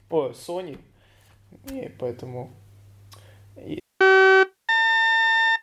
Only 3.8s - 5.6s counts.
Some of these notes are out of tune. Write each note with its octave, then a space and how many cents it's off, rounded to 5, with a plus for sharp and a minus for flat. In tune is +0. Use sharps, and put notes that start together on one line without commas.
G4 -45
A5 +45